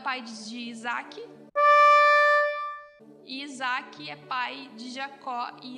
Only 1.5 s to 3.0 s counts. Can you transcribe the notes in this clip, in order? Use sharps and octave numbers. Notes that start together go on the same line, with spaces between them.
D5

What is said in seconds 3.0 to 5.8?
e Isaac é pai de Jacó e